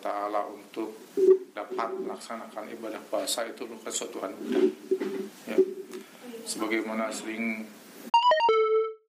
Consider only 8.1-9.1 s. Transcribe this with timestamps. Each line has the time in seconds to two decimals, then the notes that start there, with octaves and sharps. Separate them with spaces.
8.14 A#5
8.23 B5
8.31 D#5
8.40 A#5
8.49 A4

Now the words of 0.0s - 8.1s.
taala untuk dapat melaksanakan ibadah puasa itu bukan suatu anugerah. Ya. Sebagaimana sering